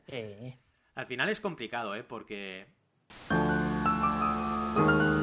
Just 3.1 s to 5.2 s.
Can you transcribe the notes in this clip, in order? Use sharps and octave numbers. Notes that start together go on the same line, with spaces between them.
D2 D3 F3 G6
F#6
E6
D6
D#6
D#2 D#3 G#3 D#6
F6
F#6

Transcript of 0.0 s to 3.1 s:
Eh, Al final es complicado, ¿eh? Porque